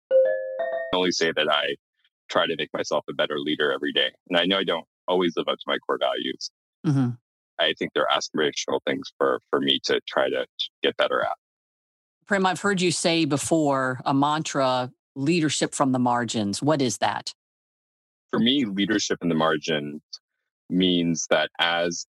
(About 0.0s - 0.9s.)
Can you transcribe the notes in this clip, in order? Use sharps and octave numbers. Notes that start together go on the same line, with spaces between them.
C5
D#5
E5
E5